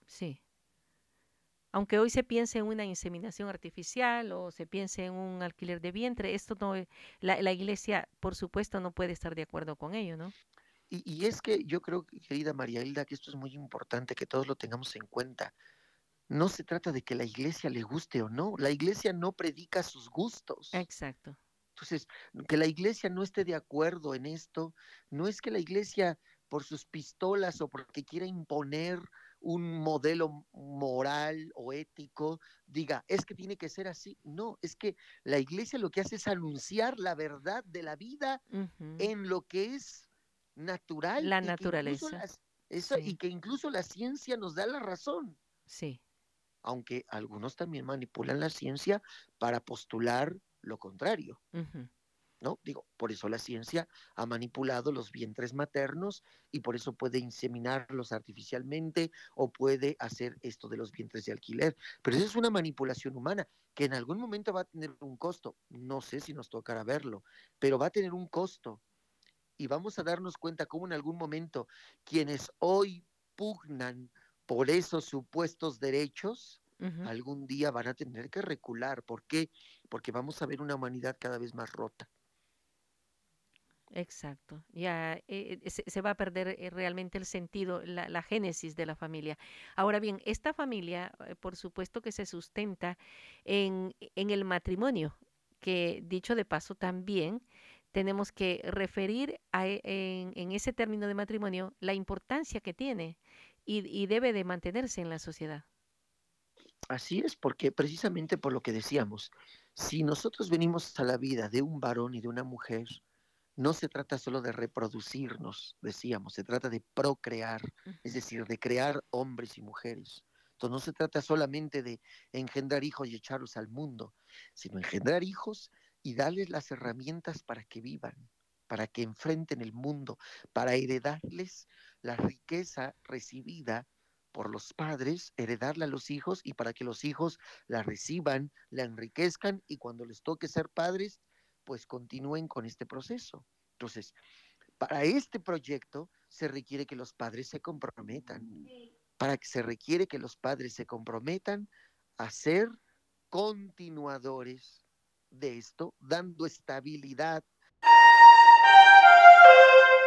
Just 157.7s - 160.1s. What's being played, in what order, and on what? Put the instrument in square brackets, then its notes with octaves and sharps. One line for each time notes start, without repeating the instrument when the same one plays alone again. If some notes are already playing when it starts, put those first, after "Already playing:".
[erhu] A#5
G5
F5
C5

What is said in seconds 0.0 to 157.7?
Sí. Aunque hoy se piense en una inseminación artificial o se piense en un alquiler de vientre, esto no, la, la iglesia, por supuesto, no puede estar de acuerdo con ello, ¿no? Y, y es que yo creo, querida María Hilda, que esto es muy importante que todos lo tengamos en cuenta no se trata de que la iglesia le guste o no, la iglesia no predica sus gustos. Exacto. Entonces, que la iglesia no esté de acuerdo en esto, no es que la iglesia por sus pistolas o porque quiera imponer un modelo moral o ético, diga, es que tiene que ser así. No, es que la iglesia lo que hace es anunciar la verdad de la vida en lo que es natural. La naturaleza. y que incluso la ciencia nos da la razón. Sí. Aunque algunos también manipulan la ciencia para postular lo contrario. ¿No? Digo, por eso la ciencia ha manipulado los vientres maternos y por eso puede inseminarlos artificialmente o puede hacer esto de los vientres de alquiler. Pero eso es una manipulación humana que en algún momento va a tener un costo. No sé si nos tocará verlo, pero va a tener un costo. Y vamos a darnos cuenta cómo en algún momento quienes hoy pugnan por esos supuestos derechos, algún día van a tener que recular. ¿Por qué? Porque vamos a ver una humanidad cada vez más rota. Exacto, ya eh, eh, se, va a perder eh, realmente el sentido, la, génesis de la familia. Ahora bien, esta familia, por supuesto que se sustenta en, en el matrimonio, que dicho de paso también tenemos que referir a, en, en, ese término de matrimonio la importancia que tiene y, debe de mantenerse en la sociedad. Así es, porque precisamente por lo que decíamos, si nosotros venimos a la vida de un varón y de una mujer, no se trata solo de reproducirnos, decíamos, se trata de procrear, es decir, de crear hombres y mujeres. Entonces no se trata solamente de engendrar hijos y echarlos al mundo, sino engendrar hijos y darles las herramientas para que vivan, para que enfrenten el mundo, para heredarles la riqueza recibida por los padres, heredarla a los hijos y para que los hijos la reciban, la enriquezcan y cuando les toque ser padres, pues continúen con este proceso. Entonces, para este proyecto se requiere que los padres se comprometan, para que se requiere que los padres se comprometan a ser continuadores de esto, dando estabilidad